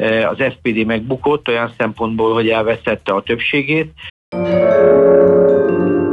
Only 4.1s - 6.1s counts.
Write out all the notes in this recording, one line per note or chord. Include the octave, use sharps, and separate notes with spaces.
F3 D5
F3 C#5
A3
G#4
F3
C#4
F3
F3
F3
F3 G4
F3
D4
F3
D4
F3